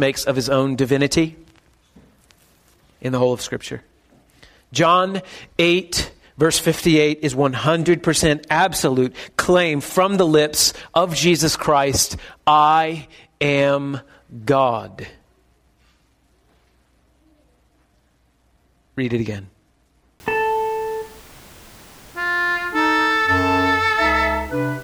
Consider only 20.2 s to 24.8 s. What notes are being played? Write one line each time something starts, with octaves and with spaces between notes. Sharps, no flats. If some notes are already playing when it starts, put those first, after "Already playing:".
A4 A5
F4
D#4 A4
F#2 A4 A5
C#2 D#4 E5
C3 D4 B4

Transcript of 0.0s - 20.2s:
makes of his own divinity in the whole of Scripture. John 8, verse 58 is 100% absolute claim from the lips of Jesus Christ I am God. Read it again.